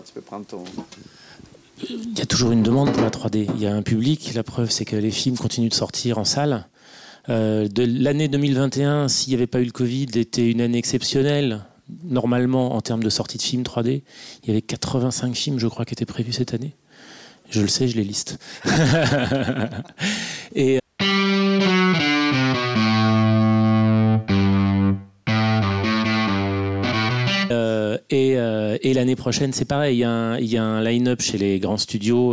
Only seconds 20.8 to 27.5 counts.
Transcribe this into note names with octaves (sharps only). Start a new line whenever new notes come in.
G3
G3
F#3
E3
D3
C3
B2
A2
G2
A2
G2
A2
A2
G2
B2
A2
B2
G3